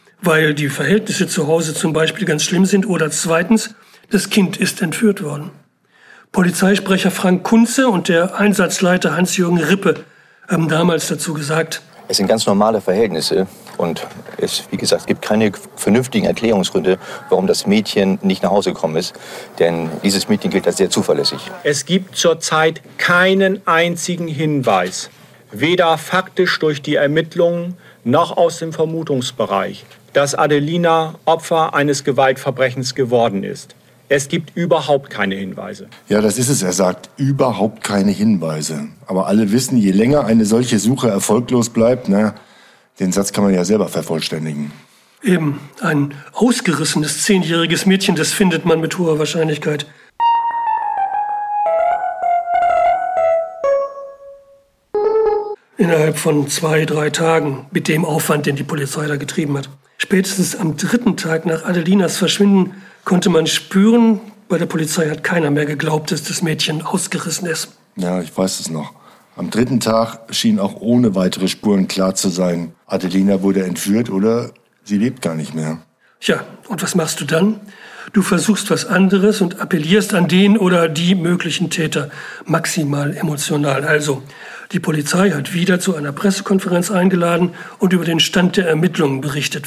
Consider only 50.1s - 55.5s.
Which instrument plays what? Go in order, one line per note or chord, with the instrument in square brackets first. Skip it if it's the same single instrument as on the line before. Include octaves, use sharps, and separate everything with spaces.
[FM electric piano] A#5
A#5
A#5
A5
A5
G#5
G5
G#5
G#5
E5
F5
F#5
F5
F#5
F5
E5
F5
F#5
E5
C#5
G#4
A4
G#4